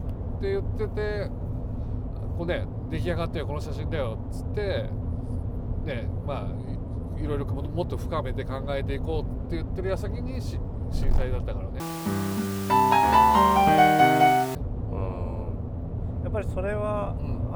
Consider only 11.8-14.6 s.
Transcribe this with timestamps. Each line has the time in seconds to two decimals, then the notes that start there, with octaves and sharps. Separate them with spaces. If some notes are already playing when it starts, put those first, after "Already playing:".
Already playing: E3
12.06 G2
12.37 G2
12.70 C3 A5 B5
12.91 G#5 A#5
13.03 D2
13.13 A5 B5
13.34 G3 A#5 C6
13.56 G5
13.67 D#3
13.78 F#5
13.99 C3 F#5
14.20 F#5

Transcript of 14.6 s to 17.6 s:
うんぱりそれはうん。